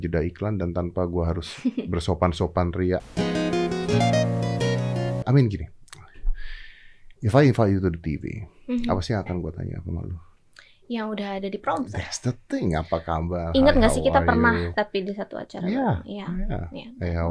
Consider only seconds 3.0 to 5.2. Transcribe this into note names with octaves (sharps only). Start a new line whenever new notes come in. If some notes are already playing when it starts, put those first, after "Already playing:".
F3 G#3 B3 D#4
D#4
F4
F#4
A#2 F3 A#3 C#4 G#4
F5
D#5
B4
B2 F#3 C#4 A#4
G#4
F4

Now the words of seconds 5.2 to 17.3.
I mean gini, if I invite you to the TV, Mhm. apa sih yang akan gue tanya sama lu? Yang udah ada di prompter. That's the thing, apa kabar? Ingat nggak sih kita pernah you? tapi di satu acara? Iya. Iya. Yeah. Iya. Hey, how